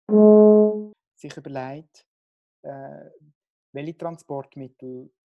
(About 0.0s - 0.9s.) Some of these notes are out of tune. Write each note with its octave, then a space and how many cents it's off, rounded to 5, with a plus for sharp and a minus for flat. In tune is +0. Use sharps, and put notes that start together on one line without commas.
G#3 +35